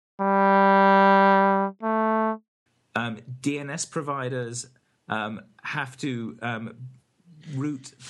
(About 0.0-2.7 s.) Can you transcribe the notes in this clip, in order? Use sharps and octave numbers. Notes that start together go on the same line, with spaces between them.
G3
A3